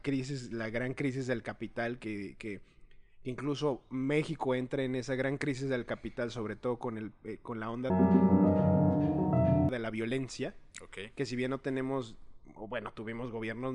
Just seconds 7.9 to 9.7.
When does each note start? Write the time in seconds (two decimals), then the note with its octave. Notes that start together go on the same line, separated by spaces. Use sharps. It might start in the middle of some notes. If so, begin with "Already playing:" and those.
Already playing: F#2 E5
7.99 G3
8.14 G3
8.28 G2
8.43 F#2 D#5
8.58 G1
8.73 D3
8.88 D3
9.03 D#2
9.18 F#3
9.33 F1 E5
9.47 D3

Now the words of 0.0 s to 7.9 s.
crisis, la gran crisis del capital, que, que incluso México entra en esa gran crisis del capital, sobre todo con, el, eh, con la onda